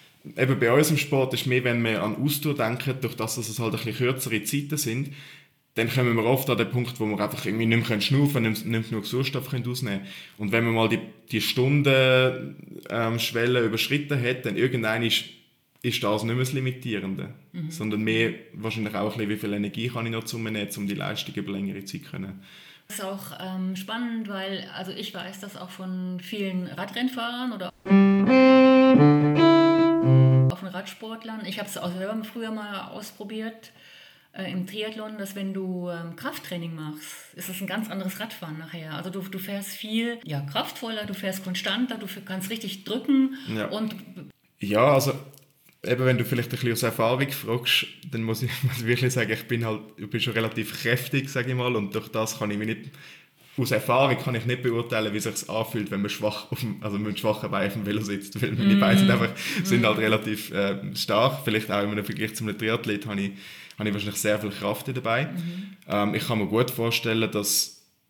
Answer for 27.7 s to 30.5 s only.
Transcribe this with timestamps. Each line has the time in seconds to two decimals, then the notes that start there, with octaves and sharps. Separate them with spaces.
27.87 G3
28.27 C4
28.98 D3
29.36 E4
30.02 C3